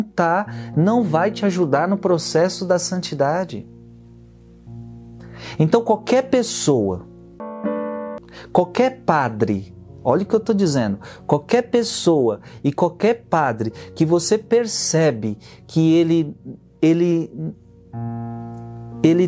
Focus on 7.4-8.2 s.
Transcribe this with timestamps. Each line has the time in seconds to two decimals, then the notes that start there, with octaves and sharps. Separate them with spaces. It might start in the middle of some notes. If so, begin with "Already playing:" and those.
Already playing: A3 D4 B4
7.64 A3 D4 B4